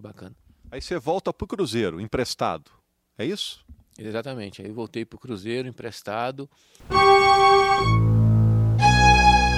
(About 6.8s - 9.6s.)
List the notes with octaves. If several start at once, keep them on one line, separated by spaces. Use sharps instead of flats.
G4 C#6
A1
B1 G#5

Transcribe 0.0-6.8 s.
bacana. Aí você volta para o Cruzeiro, emprestado, é isso? Exatamente, aí voltei para o Cruzeiro emprestado,